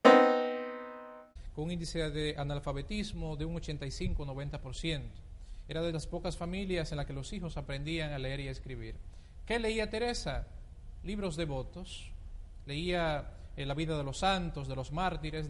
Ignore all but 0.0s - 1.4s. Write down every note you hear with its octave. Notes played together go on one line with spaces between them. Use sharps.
B3 C4 D#4